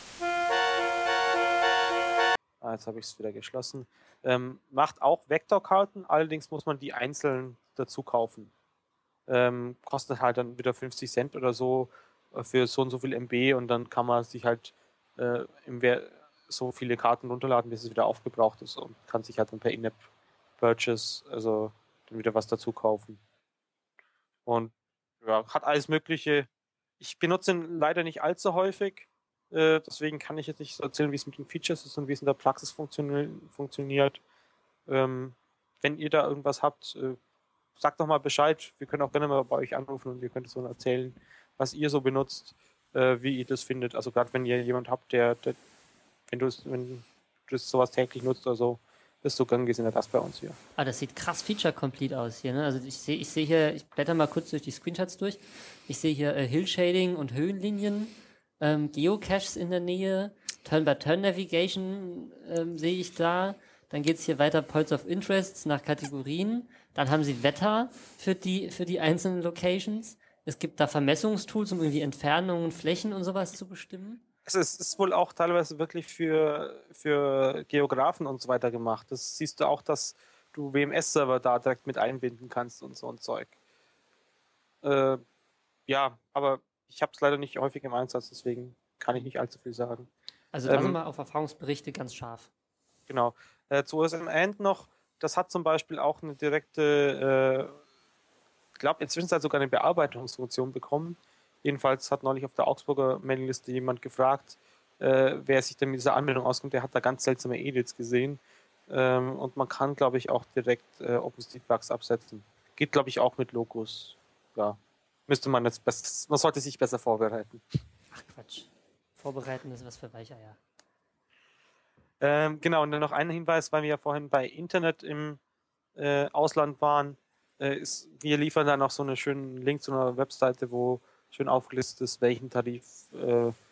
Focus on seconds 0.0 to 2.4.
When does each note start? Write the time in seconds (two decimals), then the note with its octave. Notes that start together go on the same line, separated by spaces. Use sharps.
0.21 F4
0.49 A#4 C#5 F#5 A5
0.78 F4
1.05 A#4 C#5 F#5 A5
1.34 F4
1.61 A#4 C#5 F#5 A5
1.90 F4
2.18 A#4 C#5 F#5 A5